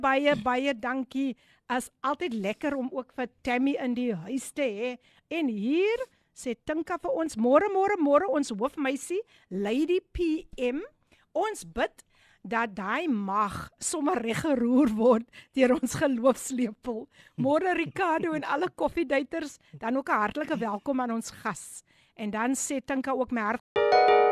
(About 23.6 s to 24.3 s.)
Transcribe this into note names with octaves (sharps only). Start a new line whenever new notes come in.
G#4 A#4 D5
B4 D#5 F#5
G#4 A#4 D5